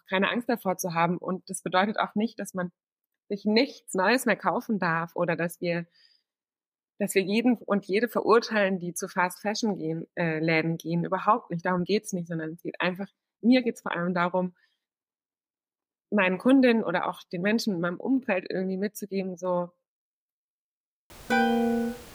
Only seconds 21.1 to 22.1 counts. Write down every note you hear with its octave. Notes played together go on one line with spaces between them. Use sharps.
A#3 B4 G5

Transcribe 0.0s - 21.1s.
keine Angst davor zu haben. Und das bedeutet auch nicht, dass man sich nichts Neues mehr kaufen darf oder dass wir, dass wir jeden und jede verurteilen, die zu Fast Fashion gehen, äh, Läden gehen. Überhaupt nicht. Darum geht's nicht, sondern es geht einfach, mir geht's vor allem darum, meinen Kundinnen oder auch den Menschen in meinem Umfeld irgendwie mitzugeben, so,